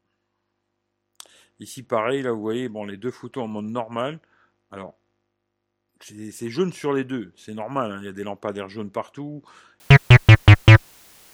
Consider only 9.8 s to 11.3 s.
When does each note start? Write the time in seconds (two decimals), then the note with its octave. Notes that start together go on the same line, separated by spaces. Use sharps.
9.90 C#3
10.10 B2
10.29 A2
10.48 G#2
10.68 A2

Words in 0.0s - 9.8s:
Ici, pareil, là, vous voyez, bon, les deux photos en mode normal. Alors, c'est jaune sur les deux, c'est normal, hein, il y a des lampadaires jaunes partout.